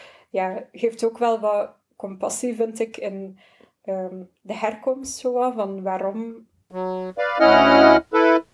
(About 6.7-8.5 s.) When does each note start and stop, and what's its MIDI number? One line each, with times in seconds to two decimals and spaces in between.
6.71 7.10 54
7.18 7.38 71
7.18 7.38 74
7.18 7.38 77
7.40 7.97 38
7.40 7.97 61
7.40 7.97 64
7.40 7.97 75
7.40 7.97 78
7.40 7.97 89
8.14 8.36 64
8.14 8.36 69
8.14 8.36 71